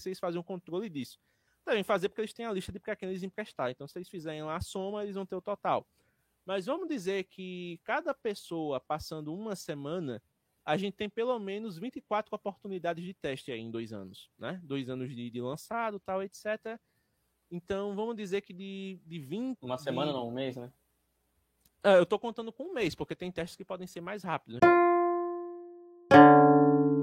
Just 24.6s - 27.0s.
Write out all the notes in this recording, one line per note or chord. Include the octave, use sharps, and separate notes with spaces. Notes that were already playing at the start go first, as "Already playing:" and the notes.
F4
D3 C#4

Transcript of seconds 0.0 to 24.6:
se eles fazem um controle disso. Devem fazer porque eles têm a lista de para quem eles emprestar. Então, se eles fizerem lá a soma, eles vão ter o total. Mas vamos dizer que cada pessoa passando uma semana, a gente tem pelo menos 24 oportunidades de teste aí em dois anos, né? Dois anos de, de lançado, tal, etc. Então, vamos dizer que de, de 20. Uma semana, de... não, um mês, né? É, eu estou contando com um mês, porque tem testes que podem ser mais rápidos,